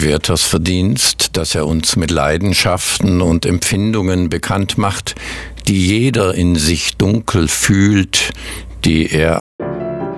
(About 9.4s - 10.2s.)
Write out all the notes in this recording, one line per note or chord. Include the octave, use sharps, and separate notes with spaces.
D2 C#3 F3 D5
E5
C#3 E3 G3 G5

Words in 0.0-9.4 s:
Werthers Verdienst, dass er uns mit Leidenschaften und Empfindungen bekannt macht, die jeder in sich dunkel fühlt, die er